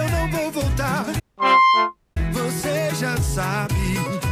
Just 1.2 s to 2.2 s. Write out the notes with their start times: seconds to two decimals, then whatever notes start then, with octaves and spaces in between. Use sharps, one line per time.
1.39 G3 C4 F4 C6
1.72 A3 F4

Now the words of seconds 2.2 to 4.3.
você já sabe.